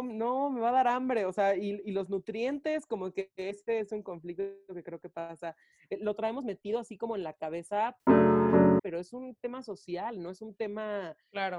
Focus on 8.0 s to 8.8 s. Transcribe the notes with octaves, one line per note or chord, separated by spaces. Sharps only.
F#2 C#3 F#3 A3 D4
F#2 C#3 F#3 A3 D4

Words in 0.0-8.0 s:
no, me va a dar hambre, o sea, y, y los nutrientes, como que este es un conflicto que creo que pasa. Eh, lo traemos metido así como en la cabeza,